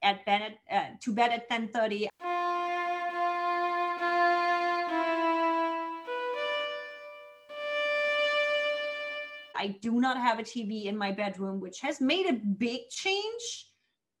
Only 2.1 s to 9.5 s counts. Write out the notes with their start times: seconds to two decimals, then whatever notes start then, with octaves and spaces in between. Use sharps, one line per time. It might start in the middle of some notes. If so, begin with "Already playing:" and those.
2.23 F4
3.12 F4
3.99 F4
4.89 E4
6.06 B4
6.36 D5
7.55 D5